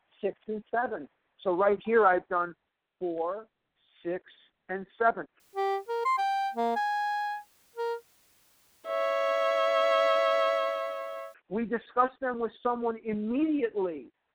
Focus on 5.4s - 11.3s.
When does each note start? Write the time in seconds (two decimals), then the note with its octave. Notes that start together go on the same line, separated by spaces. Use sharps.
5.55 G4
5.88 A#4
6.05 C6
6.18 G5
6.54 A#3
6.76 G#5
7.75 A#4
8.87 C#5 E5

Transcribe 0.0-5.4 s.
six and seven. So right here I've done four, six, and seven.